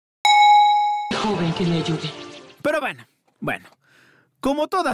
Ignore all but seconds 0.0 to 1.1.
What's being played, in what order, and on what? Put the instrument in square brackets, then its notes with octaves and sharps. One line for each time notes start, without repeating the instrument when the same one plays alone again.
[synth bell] G#5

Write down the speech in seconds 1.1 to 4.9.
joven que me ayude. Pero bueno, bueno, como toda